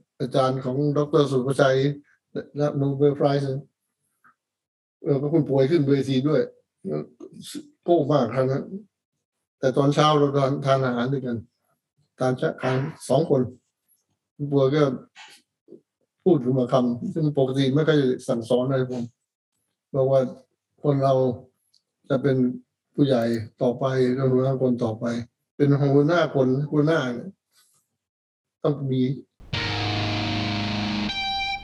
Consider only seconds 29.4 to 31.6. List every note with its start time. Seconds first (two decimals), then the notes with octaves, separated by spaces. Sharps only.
29.54 G#2 A#3
31.09 G5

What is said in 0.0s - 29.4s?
อาจารย์ของดรศุภชัย และ Nobel Prize เออก็คุณป๋วยขึ้นเวทีด้วยโก้มากครั้งนั้นแต่ตอนเช้าเราทานอาหารด้วยกันทานชะทานสองคนคุณป่วยก็พูดขึ้นมาคำซึ่งปกติไม่เคอยสั่งสอนอะไรผมบอกว่าคนเราจะเป็นผู้ใหญ่ต่อไปก็หัวหน้าคนต่อไปเป็นหัวหน้าคนหัวหน้าเนี่ยต้องมี